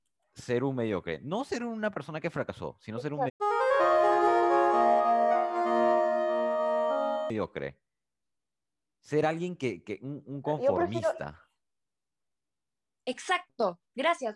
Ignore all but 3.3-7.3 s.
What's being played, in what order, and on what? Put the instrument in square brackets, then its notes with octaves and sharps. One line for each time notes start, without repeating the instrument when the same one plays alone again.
[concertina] G#4
A#4
C5
C#5
F4 D#5
G#4
F4
G#4
A#4
G#4
C#5
A#3 D#5
A#3 D#5
F#5
F4 F5
F5
A#3 D#5
F4
A#3
A#3
C#4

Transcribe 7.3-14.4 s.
mediocre. Ser alguien que, que un, un Yo prefiero- conformista. Exacto. Gracias.